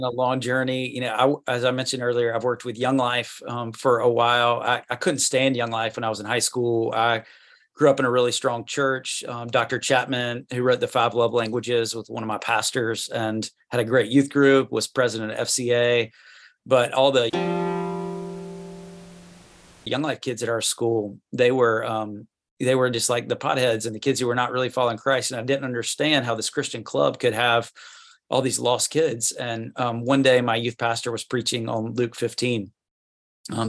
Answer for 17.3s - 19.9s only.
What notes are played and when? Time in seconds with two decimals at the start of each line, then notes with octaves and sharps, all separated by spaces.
17.33 F3 G3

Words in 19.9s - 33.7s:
Young Life kids at our school, they were um, they were just like the potheads and the kids who were not really following Christ. And I didn't understand how this Christian club could have all these lost kids. And um, one day, my youth pastor was preaching on Luke 15, um,